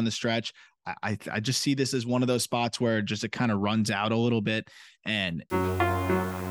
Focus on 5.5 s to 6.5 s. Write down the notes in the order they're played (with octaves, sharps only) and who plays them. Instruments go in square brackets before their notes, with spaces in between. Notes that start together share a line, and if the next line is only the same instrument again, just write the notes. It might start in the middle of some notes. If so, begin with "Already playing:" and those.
[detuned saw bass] F#2 [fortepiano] F#3
[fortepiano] F4
F#3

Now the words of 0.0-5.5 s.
the stretch. I, I just see this as one of those spots where just it kind of runs out a little bit, and